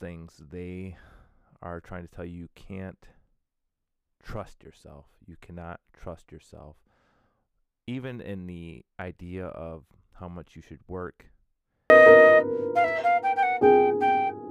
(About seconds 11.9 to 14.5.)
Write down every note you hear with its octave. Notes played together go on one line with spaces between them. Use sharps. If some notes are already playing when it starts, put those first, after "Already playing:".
Already playing: A#4 B4 D#5
A#4
F5
E5
F5
G5
G5
F#5
G#4 G5
G5